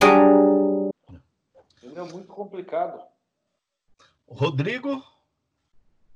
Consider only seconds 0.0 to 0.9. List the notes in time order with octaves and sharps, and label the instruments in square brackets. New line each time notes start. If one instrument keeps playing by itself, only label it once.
[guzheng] F#3 G3 D4 G#4 A#4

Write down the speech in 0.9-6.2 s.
É muito complicado. Rodrigo?